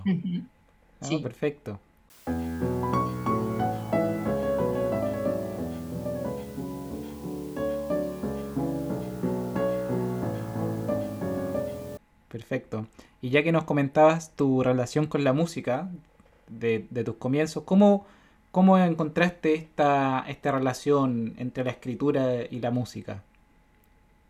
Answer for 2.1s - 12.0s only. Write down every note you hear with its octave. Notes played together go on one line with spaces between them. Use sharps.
E2
B2 F#3
B5
B1 C#6
A2 F#3 C#6
A1 F#5
G#2 E3 E5
C#2 C#5
C#5
B2 F#3 B4
C#5
G#1 E5
D5
C#5
G#2 F#3 D5
E2
B2 F#3
D5
C#5
C#2 B4
C#3 F#3
D2
D3 F#3
D2 C#5
D3 F#3 D5
C#2
C#3 E3
B1
B2 F#3
B1 C#5
B2 F#3
A1
A2 E3
G#1 D5
F#2 C#3 F#3 C#5
C#5
E1 D5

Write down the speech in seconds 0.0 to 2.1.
Ah, sí. Perfecto,